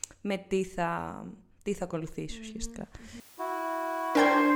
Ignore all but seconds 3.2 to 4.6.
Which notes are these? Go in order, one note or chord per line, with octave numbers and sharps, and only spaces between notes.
E4 F#4
D4 A#4 C5 G5 G#6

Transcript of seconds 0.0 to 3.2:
με τι θα, τι θα ακολουθήσεις ουσιαστικά.